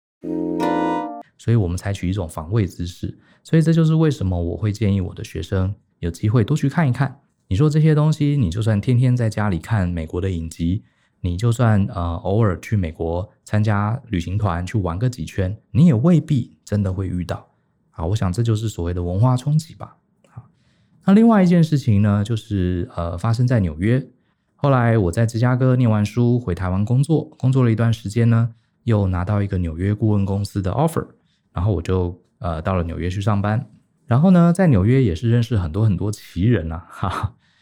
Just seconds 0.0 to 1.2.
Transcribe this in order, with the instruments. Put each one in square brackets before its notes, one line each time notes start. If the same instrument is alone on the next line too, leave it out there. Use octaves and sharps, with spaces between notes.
[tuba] F2 [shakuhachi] D#4
[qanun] A#3 D4 [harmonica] B4 A#5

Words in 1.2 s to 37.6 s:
所以我们采取一种防卫姿势。所以这就是为什么我会建议我的学生有机会多去看一看。你说这些东西，你就算天天在家里看美国的影集，你就算呃偶尔去美国参加旅行团去玩个几圈，你也未必真的会遇到。好，我想这就是所谓的文化冲击吧。好，那另外一件事情呢，就是呃发生在纽约。后来我在芝加哥念完书回台湾工作，工作了一段时间呢，又拿到一个纽约顾问公司的 offer。然后我就呃到了纽约去上班。然后呢，在纽约也是认识很多很多奇人啊，哈哈。